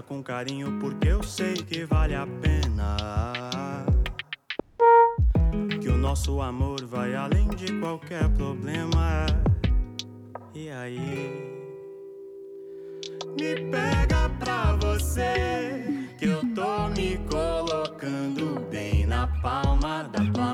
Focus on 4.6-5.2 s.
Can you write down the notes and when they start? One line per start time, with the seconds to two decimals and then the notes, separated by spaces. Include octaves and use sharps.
4.81 A#4